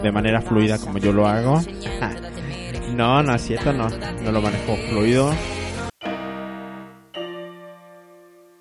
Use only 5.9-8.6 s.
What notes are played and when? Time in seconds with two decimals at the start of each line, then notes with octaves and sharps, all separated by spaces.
6.01 C2 A#4 D#5 F5 D7 F#7
7.14 F3 D5 A#6 F7 F#7